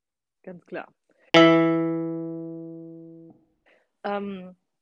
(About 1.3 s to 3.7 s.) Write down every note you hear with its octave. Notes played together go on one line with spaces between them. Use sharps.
E3 E5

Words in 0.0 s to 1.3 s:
Ganz klar.